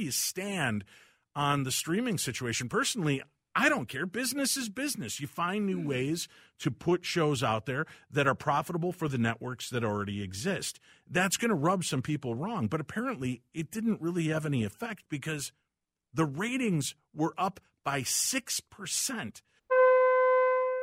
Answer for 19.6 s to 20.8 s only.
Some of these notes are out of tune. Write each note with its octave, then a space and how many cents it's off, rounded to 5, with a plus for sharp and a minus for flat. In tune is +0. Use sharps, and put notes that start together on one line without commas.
C5 -40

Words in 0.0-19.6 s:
you stand on the streaming situation? Personally, I don't care. Business is business. You find new hmm. ways to put shows out there that are profitable for the networks that already exist. That's going to rub some people wrong, but apparently it didn't really have any effect because the ratings were up by 6%